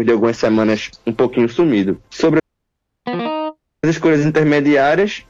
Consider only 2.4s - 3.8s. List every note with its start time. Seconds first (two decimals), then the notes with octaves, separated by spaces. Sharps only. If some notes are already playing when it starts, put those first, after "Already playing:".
3.07 B3
3.13 F3
3.19 A#3
3.25 D#4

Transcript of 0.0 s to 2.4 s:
de algumas semanas um pouquinho sumido. Sobre